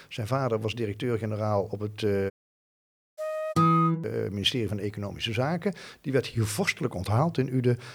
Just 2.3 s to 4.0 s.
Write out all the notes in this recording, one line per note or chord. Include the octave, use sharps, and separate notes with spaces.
D#5
E3 D#6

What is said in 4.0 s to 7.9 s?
ministerie van Economische Zaken. Die werd hier vorstelijk onthaald in Uden.